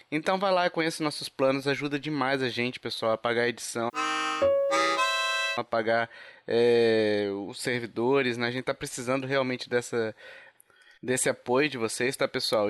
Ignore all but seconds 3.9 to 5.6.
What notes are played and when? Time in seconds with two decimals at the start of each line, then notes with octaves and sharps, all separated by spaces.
3.95 D#3 C4
4.42 C#5
4.71 E3 G3 G#4
4.97 C5 E5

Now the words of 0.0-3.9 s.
Então vai lá, conheça nossos planos, ajuda demais a gente, pessoal, a pagar a edição,